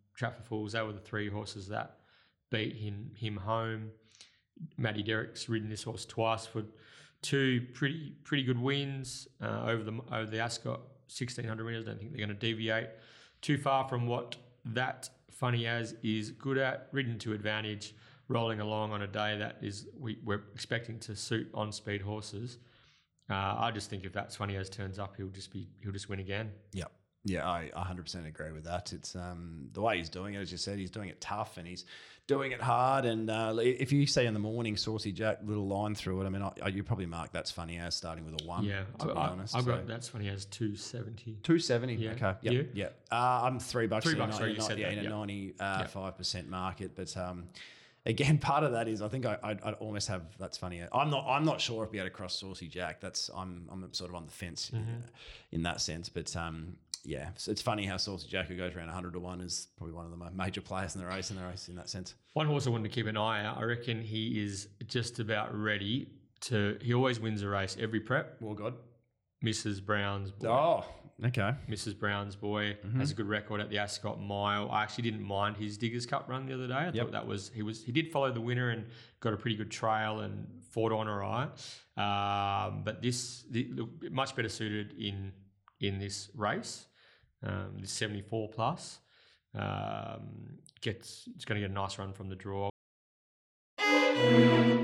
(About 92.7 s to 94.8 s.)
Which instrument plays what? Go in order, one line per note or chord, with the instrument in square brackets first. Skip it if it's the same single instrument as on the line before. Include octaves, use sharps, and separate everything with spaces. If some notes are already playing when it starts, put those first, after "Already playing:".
[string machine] D4 B4 C5 [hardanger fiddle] G#4
[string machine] B2 A#3 E4 [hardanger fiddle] B4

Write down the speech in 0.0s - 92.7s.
Trafford Falls. They were the three horses that beat him him home. Matty Derrick's ridden this horse twice for two pretty pretty good wins uh, over the over the Ascot sixteen hundred meters. Don't think they're going to deviate too far from what that funny as is good at. Ridden to advantage, rolling along on a day that is we, we're expecting to suit on speed horses. Uh, I just think if that funny as turns up, he'll just be he'll just win again. Yeah. Yeah, I 100% agree with that. It's um, the way he's doing it, as you said, he's doing it tough and he's doing it hard. And uh, if you say in the morning, Saucy Jack, little line through it, I mean, I, you probably mark that's funny as starting with a one. Yeah, to be I, honest. have So- got that's funny as two seventy. 270. Yeah. Okay. Yeah. You? Yeah. Uh, I'm three bucks. Three in bucks, ni- sorry, in you a- said yeah, that, in a yeah. 95 percent market, but um, again, part of that is I think I, I'd, I'd almost have that's funny. I'm not. I'm not sure if we had a cross Saucy Jack. That's I'm. I'm sort of on the fence Mm-hmm. in, in that sense, but um. Yeah, so it's funny how Saucy Jack, who goes around 100 to 1, is probably one of the major players in the race in the race in that sense. One horse I wanted to keep an eye out. I reckon he is just about ready to. He always wins a race every prep. Well, God. Mrs. Brown's boy. Oh, okay. Mrs. Brown's boy Mm-hmm. has a good record at the Ascot Mile. I actually didn't mind his Diggers Cup run the other day. I Yep. thought that was he was he did follow the winner and got a pretty good trail and fought on all right. Um, but this the, look, much better suited in in this race. Um, this seventy four plus um, gets it's going to get a nice run from the draw.